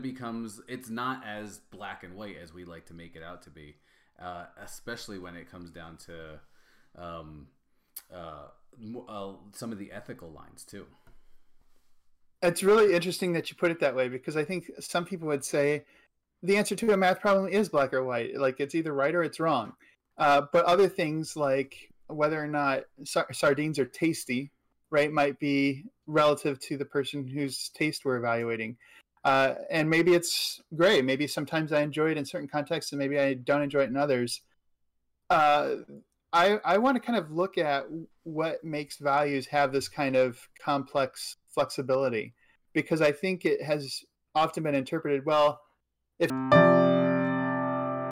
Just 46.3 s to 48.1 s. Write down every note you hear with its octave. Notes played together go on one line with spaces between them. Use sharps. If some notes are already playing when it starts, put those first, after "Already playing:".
Already playing: C3
C3 F3 D5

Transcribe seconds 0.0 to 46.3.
becomes it's not as black and white as we like to make it out to be, uh, especially when it comes down to um, uh, uh, some of the ethical lines too. It's really interesting that you put it that way because I think some people would say the answer to a math problem is black or white. Like it's either right or it's wrong. Uh, but other things like whether or not sardines are tasty, right, might be relative to the person whose taste we're evaluating. Uh, and maybe it's gray. Maybe sometimes I enjoy it in certain contexts, and maybe I don't enjoy it in others. Uh, I, I want to kind of look at what makes values have this kind of complex flexibility because I think it has often been interpreted well if